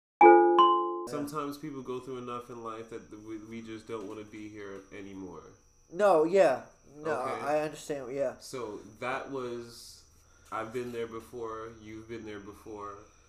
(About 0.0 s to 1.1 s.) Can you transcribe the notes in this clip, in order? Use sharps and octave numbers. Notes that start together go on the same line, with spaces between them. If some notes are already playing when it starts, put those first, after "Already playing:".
D4 F4 A4 C5 G#5
C6